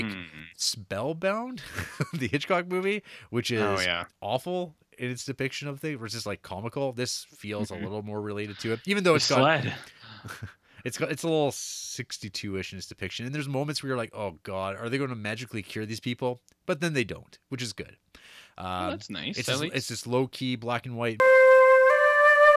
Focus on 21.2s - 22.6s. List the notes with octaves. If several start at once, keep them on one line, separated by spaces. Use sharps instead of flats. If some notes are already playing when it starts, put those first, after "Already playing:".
Already playing: C5
D5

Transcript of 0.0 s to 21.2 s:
Mhm. Spellbound, the Hitchcock movie, which is Oh, yeah. awful in its depiction of things, versus like comical. This feels a little more related to it, even though The it's got it's got it's a little 62ish in its depiction and there's moments where you're like oh god are they going to magically cure these people but then they don't which is good um, that's nice, it's least. it's this low-key black and white